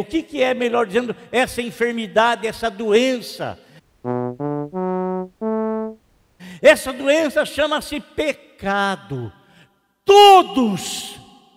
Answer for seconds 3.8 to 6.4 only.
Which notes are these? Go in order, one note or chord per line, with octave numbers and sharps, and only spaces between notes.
B2
D3
F#3
A3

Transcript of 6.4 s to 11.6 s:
Essa doença chama-se pecado. Todos